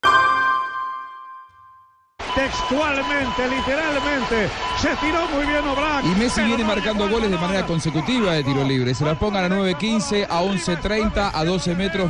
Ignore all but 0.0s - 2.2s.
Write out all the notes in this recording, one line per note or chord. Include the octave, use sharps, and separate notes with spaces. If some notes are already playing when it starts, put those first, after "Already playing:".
C6 D6 G6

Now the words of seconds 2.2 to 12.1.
Textualmente, literalmente. Se tiró muy bien Oblak. Y Messi viene no marcando goles de manera consecutiva de tiro libre. Se las pongan a 9.15, a 11.30, a 12 metros.